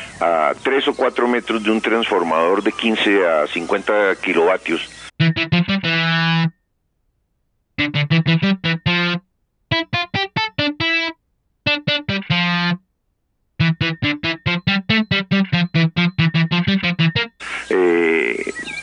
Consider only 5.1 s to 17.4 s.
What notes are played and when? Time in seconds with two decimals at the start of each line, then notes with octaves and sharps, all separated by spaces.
5.20 E3
5.37 E3
5.53 F3
5.69 G3
5.84 E3
7.79 D3
7.95 D3
8.12 E3
8.28 E3
8.43 G3
8.65 E3
8.87 F3
9.72 E4
9.94 F4
10.15 G4
10.37 A4
10.59 D4
10.80 E4
11.67 D4
11.88 D4
12.09 G3
12.31 F3
13.60 E3
13.81 E3
14.04 D3
14.24 E3
14.47 F3
14.68 G3
14.90 A3
15.12 G3
15.32 G3
15.54 F3
15.75 E3
15.97 F3
16.19 E3
16.35 E3
16.52 F3
16.68 G3
16.84 F3
17.00 E3
17.16 A#3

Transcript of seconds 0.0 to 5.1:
a 3 o 4 metros de un transformador de 15 a 50 kilovatios,